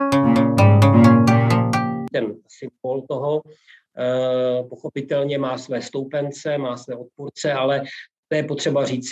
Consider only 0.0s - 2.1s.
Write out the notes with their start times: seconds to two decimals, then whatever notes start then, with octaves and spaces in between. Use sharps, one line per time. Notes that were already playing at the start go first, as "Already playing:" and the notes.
Already playing: C#4
0.12 C#3
0.24 A#2
0.36 C#3
0.58 G#2 G3
0.82 C#3
0.93 A#2
1.04 C#4
1.27 A#2 G4
1.50 F3
1.73 G4